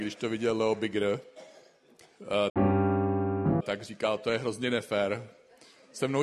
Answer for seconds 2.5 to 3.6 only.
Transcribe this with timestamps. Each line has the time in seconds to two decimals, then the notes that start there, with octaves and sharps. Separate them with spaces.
2.56 G2 G3 C#4 G4
3.45 C#3 E3